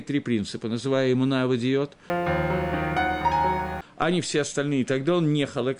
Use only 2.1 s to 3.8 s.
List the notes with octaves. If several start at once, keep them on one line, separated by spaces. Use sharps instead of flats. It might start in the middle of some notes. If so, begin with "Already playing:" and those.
Already playing: F3 F5
D#2
F#3
D#3
D#2 F#5
D#2 A#5
G#5
F#3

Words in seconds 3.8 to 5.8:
а не все остальные, тогда он не халек